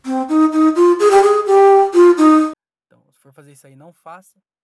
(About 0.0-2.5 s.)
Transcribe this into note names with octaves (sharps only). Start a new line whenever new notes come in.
C4
D#4
D#4
F4
G#4
G4
G#4
G4
F4
D#4